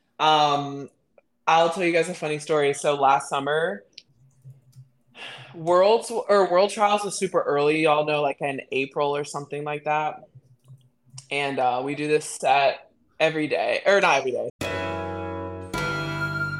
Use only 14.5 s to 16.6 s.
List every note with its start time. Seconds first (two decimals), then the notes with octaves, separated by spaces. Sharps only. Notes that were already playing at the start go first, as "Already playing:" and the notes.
14.61 F#2 E3 C#4 E5
15.74 G1 G2 E3 E4 F6